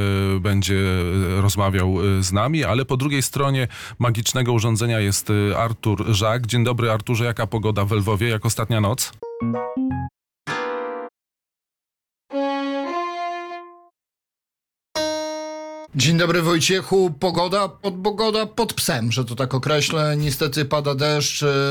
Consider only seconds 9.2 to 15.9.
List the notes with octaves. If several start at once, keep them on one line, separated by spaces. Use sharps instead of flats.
A#4
A#2 A#3 C#6
B4 D#5 F#5 A#5 C#6
C4
F2 C3 G#5
A#3 B3 D4 E4 F4 G4
C#4
F4
D#4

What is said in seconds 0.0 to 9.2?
e, będzie rozmawiał e, z nami, ale po drugiej stronie magicznego urządzenia jest e, Artur Żak. Dzień dobry Arturze, jaka pogoda w Lwowie, jak ostatnia noc?